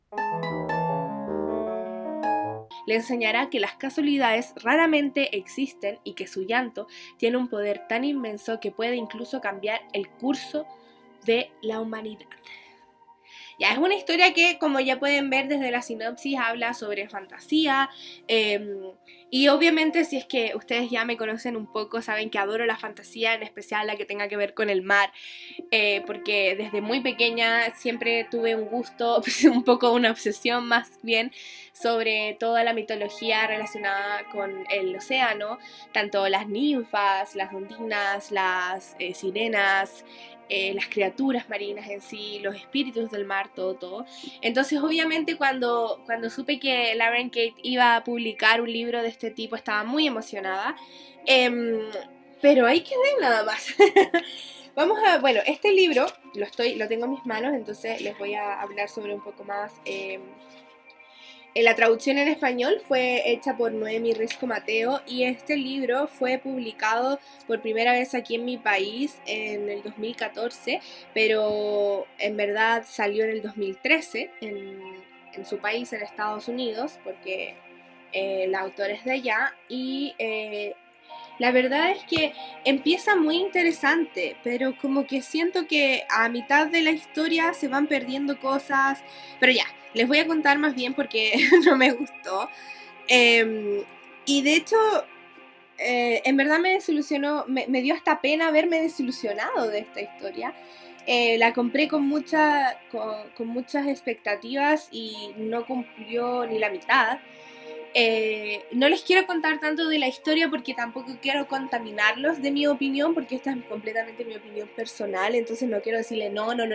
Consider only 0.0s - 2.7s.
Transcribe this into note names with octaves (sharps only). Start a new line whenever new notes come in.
G#3
A5
E3
B5
D#2
E3 A5
C#3
G#3
D#2
A3
F#3
A3
D#4
A2 G#5
A2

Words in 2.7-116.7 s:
le enseñará que las casualidades raramente existen y que su llanto tiene un poder tan inmenso que puede incluso cambiar el curso de la humanidad. Ya es una historia que, como ya pueden ver desde la sinopsis, habla sobre fantasía. Em, y obviamente, si es que ustedes ya me conocen un poco, saben que adoro la fantasía, en especial la que tenga que ver con el mar. Eh, porque desde muy pequeña siempre tuve un gusto, un poco una obsesión más bien, sobre toda la mitología relacionada con el océano, tanto las ninfas, las ondinas, las eh, sirenas, eh, las criaturas marinas en sí, los espíritus del mar, todo, todo. Entonces, obviamente, cuando, cuando supe que Lauren Kate iba a publicar un libro de este tipo, estaba muy emocionada. Em, pero hay que ver nada más. Vamos a, bueno, este libro lo, estoy, lo tengo en mis manos, entonces les voy a hablar sobre un poco más. Eh, la traducción en español fue hecha por Noemi Risco Mateo y este libro fue publicado por primera vez aquí en mi país en el 2014, pero en verdad salió en el 2013 en, su país, en Estados Unidos, porque eh, la autora es de allá y eh, la verdad es que empieza muy interesante, pero como que siento que a mitad de la historia se van perdiendo cosas, pero ya, les voy a contar más bien porque no me gustó. Em, y de hecho, eh, en verdad me desilusionó, me, dio hasta pena haberme desilusionado de esta historia. Eh, la compré con, mucha, con muchas expectativas y no cumplió ni la mitad. Eh, no les quiero contar tanto de la historia porque tampoco quiero contaminarlos de mi opinión, porque esta es completamente mi opinión personal, entonces no quiero decirle no, no lo